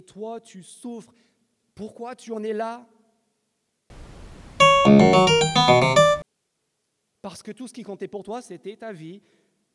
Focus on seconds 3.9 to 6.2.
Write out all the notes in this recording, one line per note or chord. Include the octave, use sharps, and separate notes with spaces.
C#5
C#2
F#2
F#3
A#4
G5
B3
B2
C3
D5